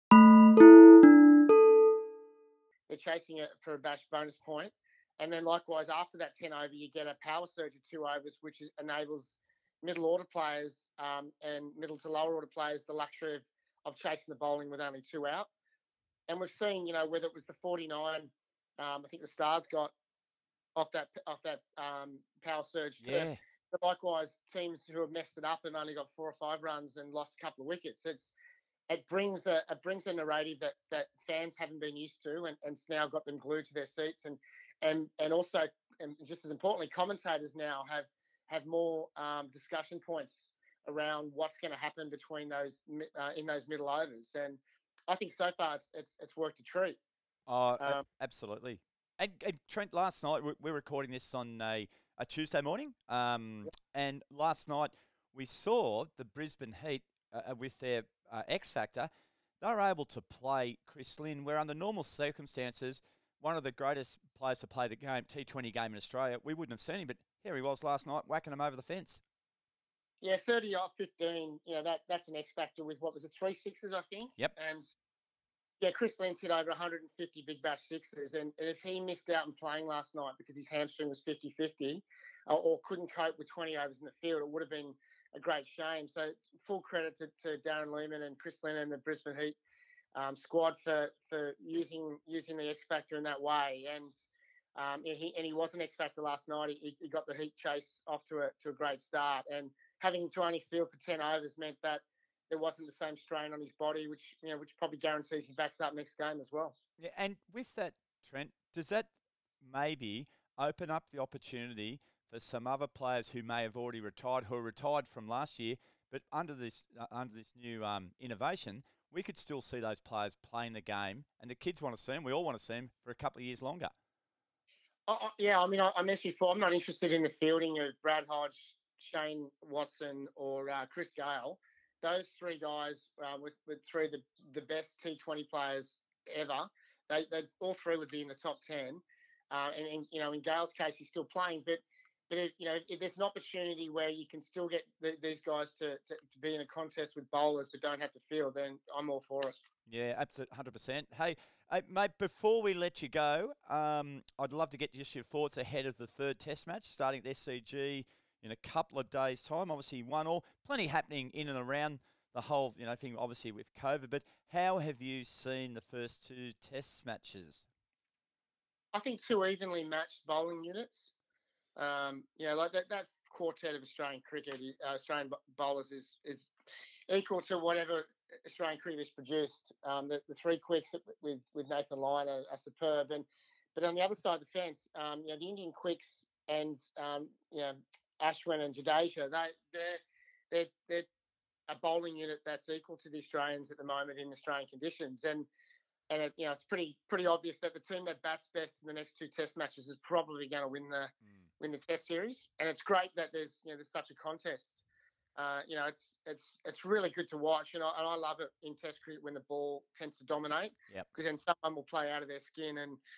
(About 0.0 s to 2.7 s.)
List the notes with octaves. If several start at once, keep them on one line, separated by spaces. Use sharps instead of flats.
A3 B5
E4 A4
D4
A4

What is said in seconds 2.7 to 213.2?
they're chasing it for a bash bonus point and then likewise, after that 10 over, you get a power surge of two overs, which is, enables middle order players um, and middle to lower order players the luxury of, of chasing the bowling with only two out. And we've seen, you know, whether it was the 49, um, I think the Stars got off that off that um, power surge. Yeah. But likewise, teams who have messed it up and only got four or five runs and lost a couple of wickets. It's it brings a it brings a narrative that that fans haven't been used to, and, and it's now got them glued to their seats. And and and also, and just as importantly, commentators now have have more um, discussion points around what's going to happen between those uh, in those middle overs. And I think so far it's it's, it's worked a treat. Oh, um, absolutely. And, and, Trent, last night we're recording this on a, a Tuesday morning, um, yep. and last night we saw the Brisbane Heat uh, uh, with their uh, X Factor. They were able to play Chris Lynn, where under normal circumstances one of the greatest players to play the game, T20 game in Australia. We wouldn't have seen him, but here he was last night whacking him over the fence. Yeah, 30 off 15, you know, that that's an X factor with what was it, three sixes, I think? Yep. And yeah, Chris Lynn's hit over 150 big bash sixes. And, and if he missed out on playing last night because his hamstring was 50 50 or, couldn't cope with 20 overs in the field, it would have been a great shame. So full credit to, to Darren Lehmann and Chris Lynn and the Brisbane Heat um, squad for for using using the X factor in that way. And um, he and he was an X factor last night. He, he got the heat chase off to a to a great start, and having to only field for ten overs meant that there wasn't the same strain on his body, which you know which probably guarantees he backs up next game as well. Yeah, and with that, Trent, does that maybe open up the opportunity for some other players who may have already retired, who are retired from last year, but under this uh, under this new um, innovation, we could still see those players playing the game, and the kids want to see them. We all want to see them for a couple of years longer. Uh, yeah, I mean, I, I mentioned before, I'm not interested in the fielding of Brad Hodge, Shane Watson, or uh, Chris Gayle. Those three guys uh, with, with three of the, the best T20 players ever. They, they all three would be in the top ten. Uh, and, and, you know, in Gayle's case, he's still playing, but but if, you know, if there's an opportunity where you can still get the, these guys to, to, to, be in a contest with bowlers but don't have to field, then I'm all for it. Yeah, absolutely, hundred percent. Hey, hey, mate, before we let you go, um, I'd love to get just your thoughts ahead of the third Test match starting at SCG in a couple of days' time. Obviously, one all, plenty happening in and around the whole, you know, thing. Obviously with COVID, but how have you seen the first two Test matches? I think two evenly matched bowling units. Um, you know, like that, that quartet of Australian cricket, uh, Australian bowlers is is equal to whatever Australian cricket has produced. Um, the, the three quicks with with Nathan Lyon are, are, superb, and but on the other side of the fence, um, you know, the Indian quicks and um, you know Ashwin and Jadeja, they they're they're they're a bowling unit that's equal to the Australians at the moment in Australian conditions, and and it, you know it's pretty pretty obvious that the team that bats best in the next two Test matches is probably going to win the mm. win the Test series. And it's great that there's you know there's such a contest. Uh, you know, it's it's it's really good to watch, and I, and I love it in Test cricket when the ball tends to dominate. Because then someone will play out of their skin and